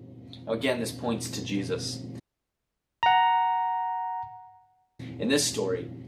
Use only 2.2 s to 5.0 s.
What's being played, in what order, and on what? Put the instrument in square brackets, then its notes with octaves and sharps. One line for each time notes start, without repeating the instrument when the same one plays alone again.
[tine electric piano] F#5 A#5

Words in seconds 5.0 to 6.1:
In this story,